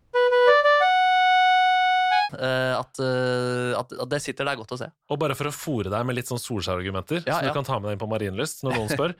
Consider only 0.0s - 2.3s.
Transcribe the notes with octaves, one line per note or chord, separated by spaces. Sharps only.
B4
B4
D5
D5
F#5
G#5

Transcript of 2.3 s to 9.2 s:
at, eh, at, at det sitter der godt å se. Og bare for å fòre deg med litt sånn Solskjær-argumenter, Ja, så du kan ta med deg inn på Marienlyst når noen spør.